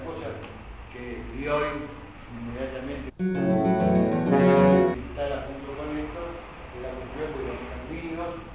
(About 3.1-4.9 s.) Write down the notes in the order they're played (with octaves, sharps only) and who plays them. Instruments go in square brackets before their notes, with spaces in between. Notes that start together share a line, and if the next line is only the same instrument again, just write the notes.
[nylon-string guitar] F#3
[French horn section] A2 [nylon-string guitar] C#3
[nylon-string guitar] E4
F#3
E2
B2
E2
[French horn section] C#3 [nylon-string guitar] F#3
[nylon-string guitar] F#3
E2
F#4